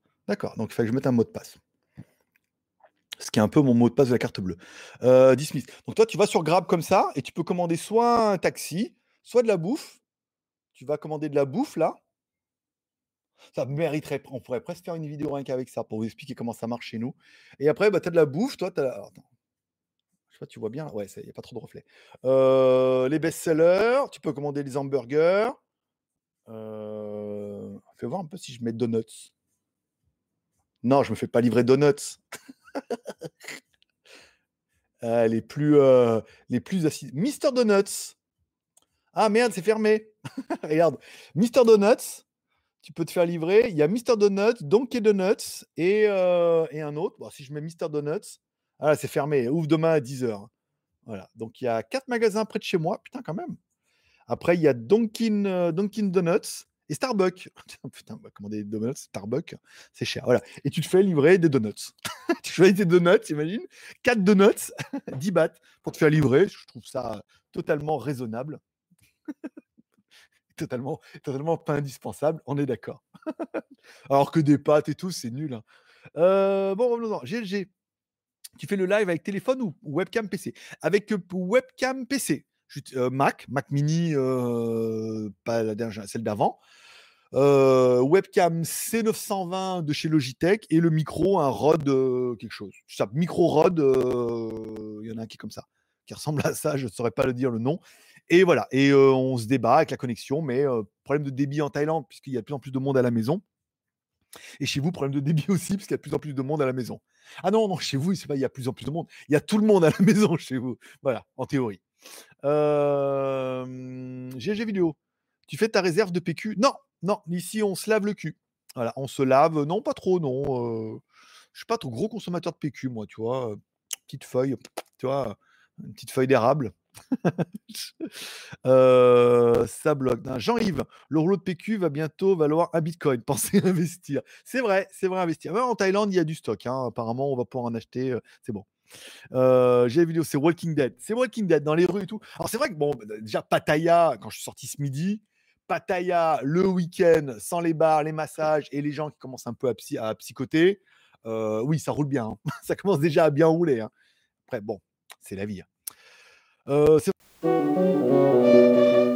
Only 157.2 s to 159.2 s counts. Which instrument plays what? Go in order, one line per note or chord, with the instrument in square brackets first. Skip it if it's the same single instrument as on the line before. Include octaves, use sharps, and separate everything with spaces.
[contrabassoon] E3 [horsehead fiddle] F#4
[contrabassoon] D3
[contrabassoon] F#3 [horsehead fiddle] G4
[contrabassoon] D3
B2
[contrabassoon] C#3 [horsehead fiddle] F#4
[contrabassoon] B2
[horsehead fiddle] D5
[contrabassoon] B2
[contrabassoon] B2 [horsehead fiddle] D5
[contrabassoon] B2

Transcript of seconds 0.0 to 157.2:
D'accord, donc il fallait que je mette un mot de passe. Ce qui est un peu mon mot de passe de la carte bleue. Euh, dismiss. Donc toi, tu vas sur Grab comme ça et tu peux commander soit un taxi, soit de la bouffe. Tu vas commander de la bouffe là. Ça mériterait, on pourrait presque faire une vidéo rien qu'avec ça pour vous expliquer comment ça marche chez nous. Et après, bah, tu as de la bouffe, toi, tu. Attends. Tu vois bien. Ouais, il n'y a pas trop de reflets. Euh, les best-sellers, tu peux commander des hamburgers. Euh, Fais voir un peu si je mets donuts. Non, je me fais pas livrer donuts. Euh, les plus, les plus acides. Mister Donuts. Ah merde, c'est fermé. Regarde, Mister Donuts. Tu peux te faire livrer. Il y a Mister Donuts, Donkey Donuts et, euh, un autre. Bon, si je mets Mister Donuts, ah, c'est fermé. Ouvre demain à 10h. Voilà. Donc il y a quatre magasins près de chez moi. Putain, quand même. Après, il y a Dunkin', euh, Dunkin' Donuts et Starbucks. Putain, on va commander des donuts, Starbucks, c'est cher. Voilà. Et tu te fais livrer des donuts. tu choisis tes donuts, imagine. 4 donuts, 10 bahts pour te faire livrer. Je trouve ça totalement raisonnable. totalement, totalement pas indispensable, on est d'accord. Alors que des pâtes et tout, c'est nul. hein. Euh, bon, revenons-en. GLG, tu fais le live avec téléphone ou webcam PC Avec euh, webcam PC. Euh, Mac, Mac mini, pas la dernière, celle d'avant. Webcam C920 de chez Logitech et le micro, un Rode quelque chose. Ça, micro Rode, il y en a un qui est comme ça, qui ressemble à ça, je ne saurais pas le dire le nom. Et voilà, et euh, on se débat avec la connexion, mais euh, problème de débit en Thaïlande, puisqu'il y a de plus en plus de monde à la maison. Et chez vous, problème de débit aussi, parce qu'il y a de plus en plus de monde à la maison. Ah non, non, chez vous, pas il y a de plus en plus de monde. Il y a tout le monde à la maison chez vous. Voilà, en théorie. Euh, GG vidéo. Tu fais ta réserve de PQ Non, non. Ici, on se lave le cul. Voilà, on se lave. Non, pas trop, non. Euh, je suis pas trop gros consommateur de PQ, moi, tu vois. Petite feuille, tu vois, une petite feuille d'érable. Euh, ça bloque. Jean-Yves, le rouleau de PQ va bientôt valoir un bitcoin. Pensez investir. C'est vrai, c'est vrai, investir. En Thaïlande, il y a du stock. hein. Apparemment, on va pouvoir en acheter. euh, c'est bon. Euh, j'ai la vidéo, c'est Walking Dead. C'est Walking Dead dans les rues et tout. Alors, c'est vrai que, bon, bah, déjà, Pattaya, quand je suis sorti ce midi, Pattaya, le week-end, sans les bars, les massages et les gens qui commencent un peu à, psy- à psychoter, oui, ça roule bien. hein. ça commence déjà à bien rouler. hein. Après, bon, c'est la vie. hein. Euh,